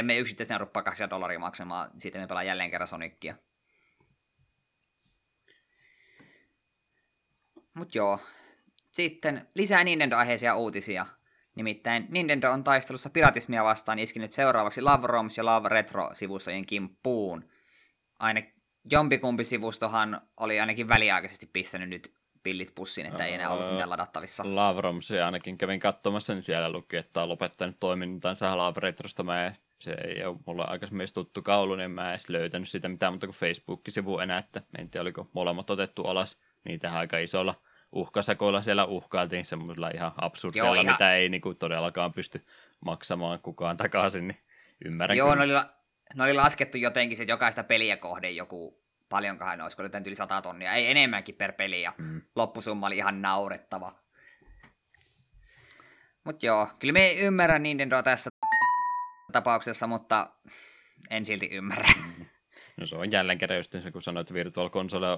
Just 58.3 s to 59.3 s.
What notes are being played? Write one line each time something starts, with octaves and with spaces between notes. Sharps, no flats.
A5
A#6
B5